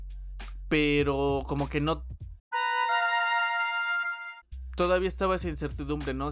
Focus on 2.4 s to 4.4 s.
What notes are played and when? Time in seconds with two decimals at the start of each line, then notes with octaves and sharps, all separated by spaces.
2.52 B4 A#5
2.89 F5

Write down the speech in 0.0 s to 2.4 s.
pero como que no